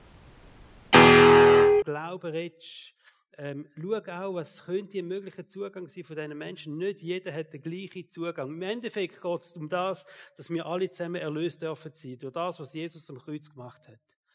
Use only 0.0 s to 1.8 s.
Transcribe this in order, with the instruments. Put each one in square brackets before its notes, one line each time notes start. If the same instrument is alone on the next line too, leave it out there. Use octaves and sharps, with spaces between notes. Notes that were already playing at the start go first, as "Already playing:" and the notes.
[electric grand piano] E2 B2 [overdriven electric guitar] G#4 G5